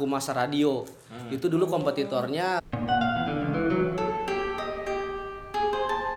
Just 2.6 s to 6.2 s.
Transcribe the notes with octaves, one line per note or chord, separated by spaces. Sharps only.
A#2
F#5
F5
E2
D3
C#2
E3
F#3
A4
G4
D#5
G4
G#4
C5
A5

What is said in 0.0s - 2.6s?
masa radio itu dulu kompetitornya